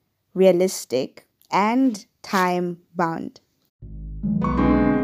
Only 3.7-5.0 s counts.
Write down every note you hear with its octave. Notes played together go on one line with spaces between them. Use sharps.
G#1
D#3 F#3 G#3
B1 B3 C#6
D3 G#3 C4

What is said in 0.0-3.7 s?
realistic, and time bound.